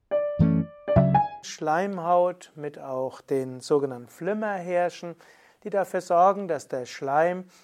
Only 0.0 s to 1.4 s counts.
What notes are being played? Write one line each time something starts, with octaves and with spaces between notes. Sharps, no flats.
D5
F#2 E3 A3 C#4
D5
D2 C#3 F#3 E5
G#5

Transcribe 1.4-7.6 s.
Schleimhaut mit auch den sogenannten Flimmerhärchen, die dafür sorgen, dass der Schleim